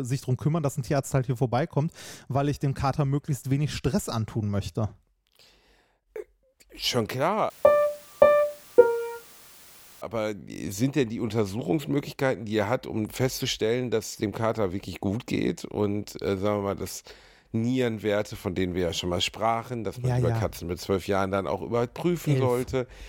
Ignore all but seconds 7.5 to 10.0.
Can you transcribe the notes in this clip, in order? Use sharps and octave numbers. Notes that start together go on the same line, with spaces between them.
D5
D5
A#4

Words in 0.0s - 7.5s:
sich darum kümmern, dass ein Tierarzt halt hier vorbeikommt, weil ich dem Kater möglichst wenig Stress antun möchte. Schon klar,